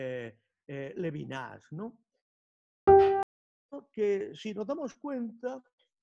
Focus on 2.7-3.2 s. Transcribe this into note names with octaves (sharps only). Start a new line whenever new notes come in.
G4